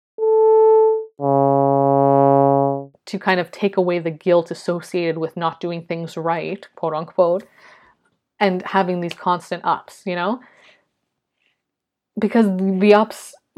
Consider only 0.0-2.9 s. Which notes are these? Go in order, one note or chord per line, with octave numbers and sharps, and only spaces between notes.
A4
C#3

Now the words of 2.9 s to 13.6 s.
to kind of take away the guilt associated with not doing things right quote unquote and having these constant ups you know? Because the ups